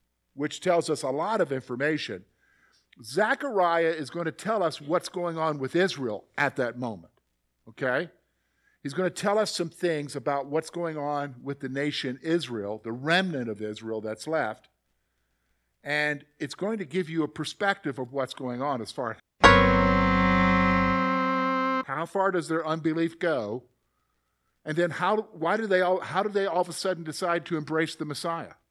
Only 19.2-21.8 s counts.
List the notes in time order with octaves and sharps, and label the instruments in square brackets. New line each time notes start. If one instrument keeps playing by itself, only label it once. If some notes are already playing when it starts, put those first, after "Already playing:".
[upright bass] G1 [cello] F#3 [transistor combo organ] C4 [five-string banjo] A#4 B4 C#5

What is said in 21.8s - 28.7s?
how far does their unbelief go and then how, why do they all, how do they all of a sudden decide to embrace the Messiah?